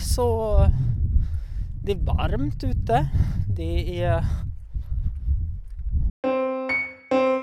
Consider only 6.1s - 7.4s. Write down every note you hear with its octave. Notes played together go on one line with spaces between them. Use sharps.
C4
C#7
C4